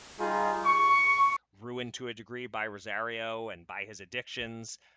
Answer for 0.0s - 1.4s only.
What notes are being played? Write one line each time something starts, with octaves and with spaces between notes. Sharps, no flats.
G3 D#4 F4 G#4
C#6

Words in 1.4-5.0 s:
ruined to a degree by Rosario and by his addictions,